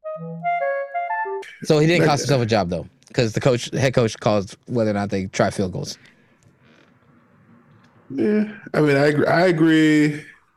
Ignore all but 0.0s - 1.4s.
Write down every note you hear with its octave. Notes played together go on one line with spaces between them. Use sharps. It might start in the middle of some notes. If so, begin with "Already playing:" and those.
D#5
E3
F5
C#5
F5
A5
G4